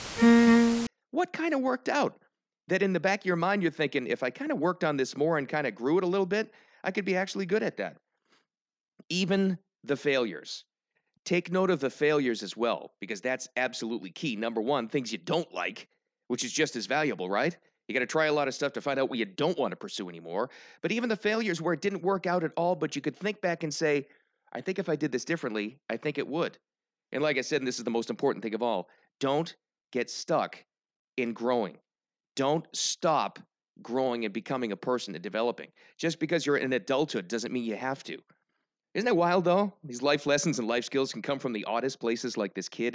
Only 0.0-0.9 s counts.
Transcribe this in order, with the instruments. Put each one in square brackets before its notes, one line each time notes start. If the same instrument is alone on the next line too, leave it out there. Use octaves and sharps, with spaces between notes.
[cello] A#3